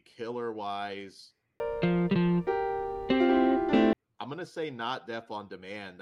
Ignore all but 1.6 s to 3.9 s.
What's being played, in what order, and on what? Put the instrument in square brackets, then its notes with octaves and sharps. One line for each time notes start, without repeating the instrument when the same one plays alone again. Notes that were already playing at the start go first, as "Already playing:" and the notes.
Already playing: [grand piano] A#4 C5 D5
[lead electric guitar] F3
G3
F3
[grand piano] G4 A#4
[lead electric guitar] C4 [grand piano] G4
[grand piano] F4
E4 G4
D4
[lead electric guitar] A3 [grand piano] C4 E4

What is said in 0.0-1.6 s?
Killer wise,